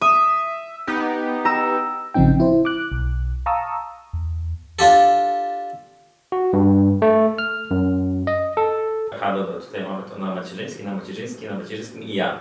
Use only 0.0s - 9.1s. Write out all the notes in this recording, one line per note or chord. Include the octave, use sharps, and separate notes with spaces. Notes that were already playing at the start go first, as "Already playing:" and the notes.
E5 D#6
B3 D#4 G4
A#5 E6 E7
A1 C#3 F3 C4 D#4 G5
E4 C5
D6 F#6
B1
F5 A5 A#5 C#6 D#6 E6
E2
D4 F4 G4 A4
F#4
G2
A3
F6
F#2
D#5
A4